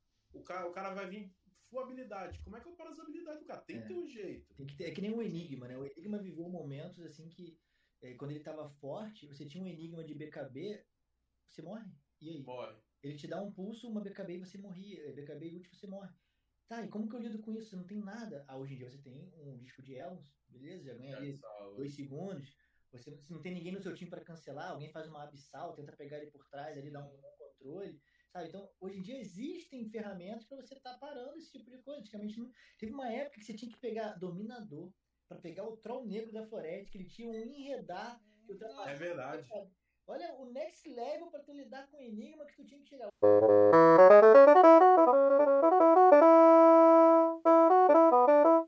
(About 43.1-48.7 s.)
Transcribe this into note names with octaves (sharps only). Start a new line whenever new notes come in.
G#2
A2
G#2
E3
F#3
G#3
A3
C#4
D4
F#4
E4
F#4
E4
B3
C#4
C#4
D4
C#4
E4
F#4
E4
F#4
D4
E4
E4
F#4
D4
E4
B3
D4
E4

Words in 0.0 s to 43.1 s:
O cara, o cara vai vir full habilidade. Como é que eu paro as habilidades do cara? Tem É. que ter um jeito. Tem que ter. É que nem o Enigma, né? O Enigma viveu momentos assim que, é, quando ele tava forte, você tinha um Enigma de BKB, você morre. E aí? Morre. Ele te dá um pulso, uma BKB e você morria. BKB e ult você morre. Tá, e como que eu lido com isso? Você não tem nada. Ah, hoje em dia você tem um disco de Elons, beleza? Já ganha ali salva. dois segundos. Você não- se não tem ninguém no seu time para cancelar, alguém faz uma abissal, tenta pegar ele por trás ali, dá um, um controle, sabe? Então, hoje em dia existem ferramentas para você estar parando esse tipo de coisa. Antigamente não... teve uma época que você tinha que pegar dominador para pegar o troll negro da floresta, que ele tinha um enredar que. É verdade. Olha o next level para tu lidar com o enigma que tu tinha que chegar.